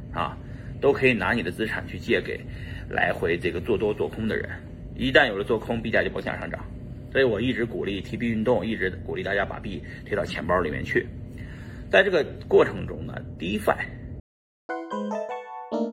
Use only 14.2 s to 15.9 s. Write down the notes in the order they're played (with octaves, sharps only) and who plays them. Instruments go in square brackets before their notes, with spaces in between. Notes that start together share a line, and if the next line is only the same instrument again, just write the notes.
[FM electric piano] E4 B4 F#5 C6
G#3 B4 C5 G6
A4 D#5 E5 A5
B4 F#5 A5 C#6
A3 A#3 D4 D#4 A4 A#4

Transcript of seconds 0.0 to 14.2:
啊，都可以拿你的资产去借给来回这个做多做空的人。一旦有了做空，币价就不向上涨。所以我一直鼓励提币运动，一直鼓励大家把币推到钱包里面去。在这个过程中呢，DeFi